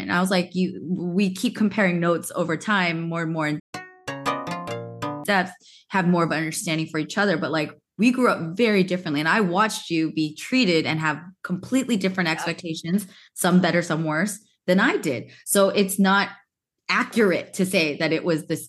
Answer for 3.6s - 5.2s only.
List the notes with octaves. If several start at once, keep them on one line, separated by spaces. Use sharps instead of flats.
F#4
C#3 C#5 A#5
B3 C#4 F4 F#4 D5 D#5
F3 F4
A#2 F5
D3 B3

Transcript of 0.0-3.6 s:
And I was like, you, we keep comparing notes over time, more and more in